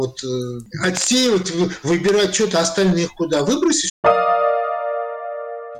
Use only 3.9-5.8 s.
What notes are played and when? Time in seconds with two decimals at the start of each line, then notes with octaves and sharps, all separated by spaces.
4.04 A#4 D5 D#5 F5 D#6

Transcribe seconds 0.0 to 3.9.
вот э, отсеивать, выбирать что-то, остальных куда? Выбросить,